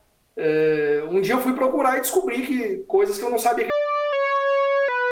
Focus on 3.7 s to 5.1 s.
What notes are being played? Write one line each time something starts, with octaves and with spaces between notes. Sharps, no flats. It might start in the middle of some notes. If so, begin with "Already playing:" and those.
Already playing: D5
C#5
B4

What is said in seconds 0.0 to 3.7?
É, um dia eu fui procurar e descobri que coisas que eu não sabia que